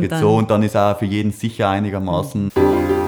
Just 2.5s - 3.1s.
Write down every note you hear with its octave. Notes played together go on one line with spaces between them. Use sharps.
F2 D3 G3 G4
F4
G4